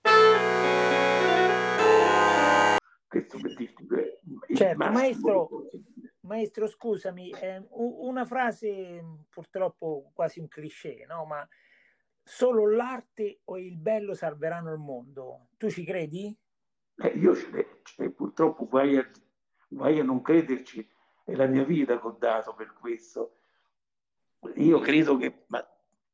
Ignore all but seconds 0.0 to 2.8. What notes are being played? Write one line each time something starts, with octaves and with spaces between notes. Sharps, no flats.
B2 F#3 A3 A4
G#4
C#4
C#4
F#4
F4
F#4
G#4
G#2 F3 G#3 B3 A4
F4
F#4
F4
D4